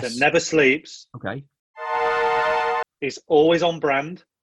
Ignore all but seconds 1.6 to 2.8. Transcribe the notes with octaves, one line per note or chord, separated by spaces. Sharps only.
A#4 D#5 F#5 A5 C6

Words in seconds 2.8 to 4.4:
is always on brand,